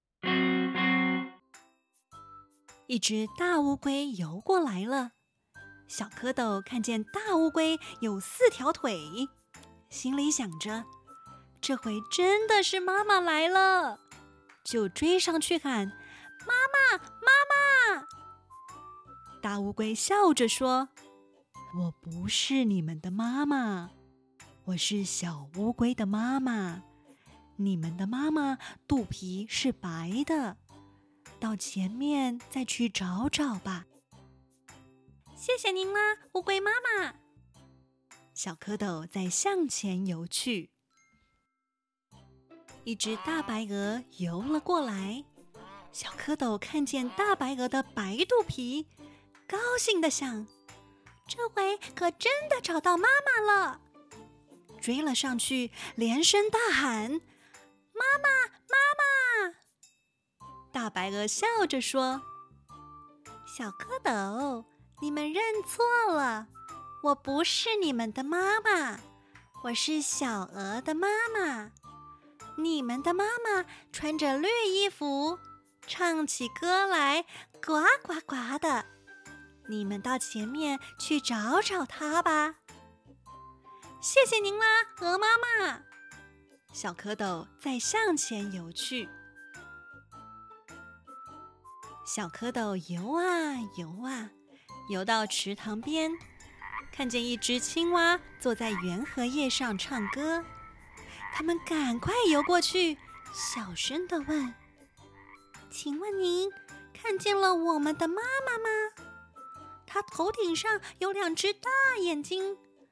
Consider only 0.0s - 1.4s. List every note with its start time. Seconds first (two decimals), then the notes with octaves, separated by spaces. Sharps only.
0.23 F#3 C4 F#4
0.75 F#3 C4 F#4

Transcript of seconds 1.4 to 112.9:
一只大乌龟游过来了，小蝌蚪看见大乌龟有四条腿，心里想着。这回真的是妈妈来了，就追上去喊：“妈妈，妈妈！”大乌龟笑着说：“我不是你们的妈妈，我是小乌龟的妈妈。你们的妈妈肚皮是白的，到前面再去找找吧。”谢谢您啦，乌龟妈妈。小蝌蚪在向前游去。一只大白鹅游了过来，小蝌蚪看见大白鹅的白肚皮，高兴的想：这回可真的找到妈妈了。追了上去，连声大喊：“妈妈，妈妈！”大白鹅笑着说：“小蝌蚪，你们认错了，我不是你们的妈妈，我是小鹅的妈妈。”你们的妈妈穿着绿衣服，唱起歌来呱呱呱的。你们到前面去找找她吧。谢谢您啦，鹅妈妈。小蝌蚪再向前游去。小蝌蚪游啊游啊，游到池塘边，看见一只青蛙坐在圆荷叶上唱歌。他们赶快游过去，小声地问：“请问您看见了我们的妈妈吗？她头顶上有两只大眼睛，